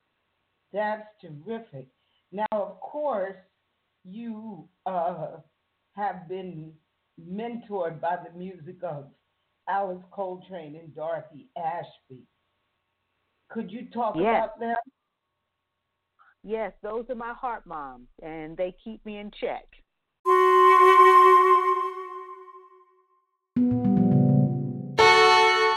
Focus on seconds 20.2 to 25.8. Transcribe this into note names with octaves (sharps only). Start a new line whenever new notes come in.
F#4 C6
B3
A#2
G3
F3
C#3
G#3
F#4 A4